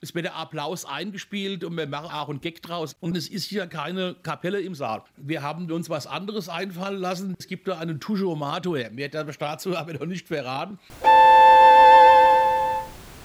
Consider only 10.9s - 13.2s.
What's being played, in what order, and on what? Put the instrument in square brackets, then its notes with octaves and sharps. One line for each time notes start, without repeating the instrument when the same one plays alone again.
[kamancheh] C5 A5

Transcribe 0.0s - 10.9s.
Es wird der Applaus eingespielt und wir machen auch einen Gag draus. Und es ist hier keine Kapelle im Saal. Wir haben uns was anderes einfallen lassen. Es gibt da einen Tujomator. Mehr dazu haben wir noch nicht verraten.